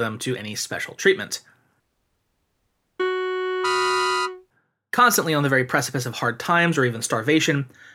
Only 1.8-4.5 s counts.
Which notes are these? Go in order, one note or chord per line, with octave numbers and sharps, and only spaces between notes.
F#4
B5 D#6 F6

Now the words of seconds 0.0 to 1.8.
them to any special treatment.